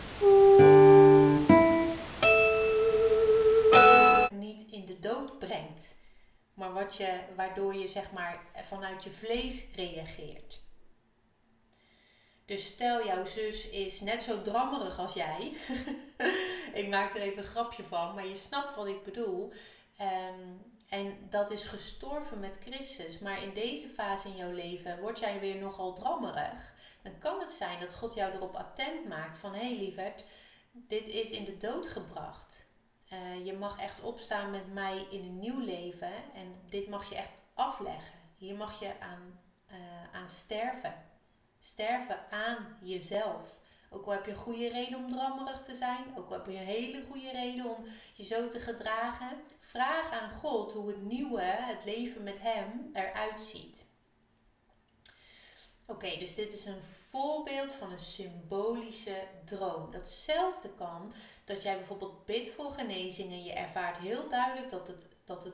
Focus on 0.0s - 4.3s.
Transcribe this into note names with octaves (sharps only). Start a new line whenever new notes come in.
G4
D3
E4
A4 E5
G#3 B3 B4 E6